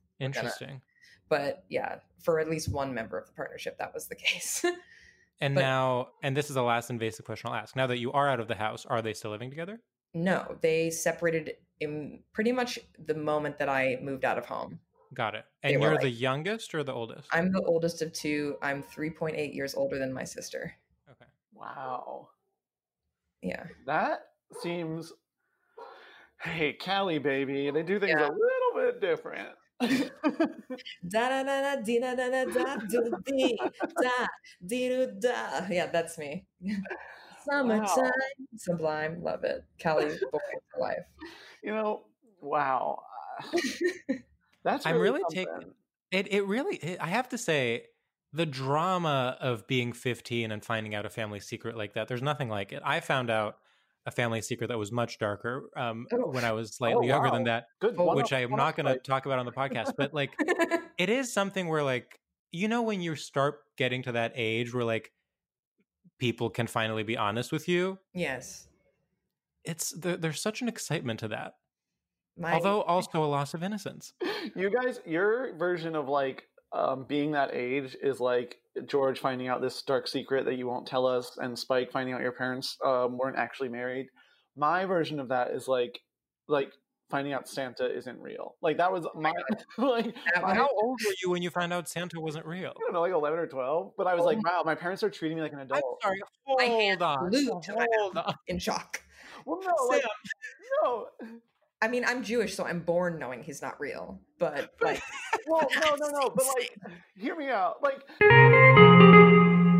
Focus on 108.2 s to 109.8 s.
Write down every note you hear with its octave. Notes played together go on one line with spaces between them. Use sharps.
G#4
C3 A#4
C5
F3 G#4
G4
G#4